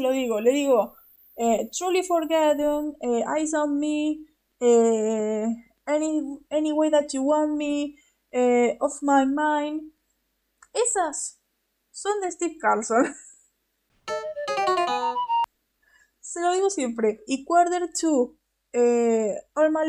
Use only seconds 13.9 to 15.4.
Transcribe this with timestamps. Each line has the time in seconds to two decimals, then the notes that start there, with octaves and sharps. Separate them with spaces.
14.08 A4 D#5
14.22 D#5
14.35 D5
14.47 G#4 C#5
14.57 G4
14.61 D#5
14.67 F#4
14.75 F4 E5
14.87 B3 G#5
15.01 A#5
15.14 B5
15.27 A#5